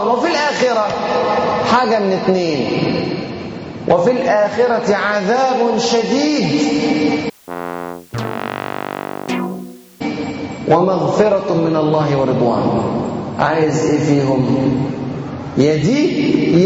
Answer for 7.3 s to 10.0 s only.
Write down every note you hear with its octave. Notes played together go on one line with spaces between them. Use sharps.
F2
G1 A#2 A3
F#3 B3 F4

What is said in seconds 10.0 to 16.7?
ومغفرة من الله ورضوان. عايز إيه فيهم؟ يا دي